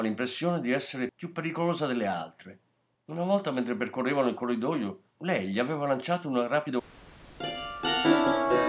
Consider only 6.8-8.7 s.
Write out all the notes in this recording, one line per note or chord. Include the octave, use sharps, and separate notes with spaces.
D5 F5
A#4 F5 F#5 A5
C#4 D4 E4
C#4
B2 D#4